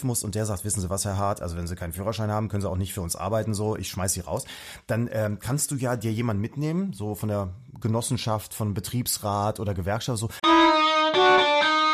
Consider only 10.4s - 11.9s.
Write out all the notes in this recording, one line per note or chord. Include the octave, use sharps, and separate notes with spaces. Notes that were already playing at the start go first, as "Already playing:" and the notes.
D#4 E4
D4 F#4
D4
D#4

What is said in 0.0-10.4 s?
musst und der sagt, wissen Sie was, Herr Hart, also wenn Sie keinen Führerschein haben, können Sie auch nicht für uns arbeiten, so, ich schmeiß Sie raus. Dann ähm, kannst du ja dir jemanden mitnehmen, so von der Genossenschaft, von Betriebsrat oder Gewerkschaft, so.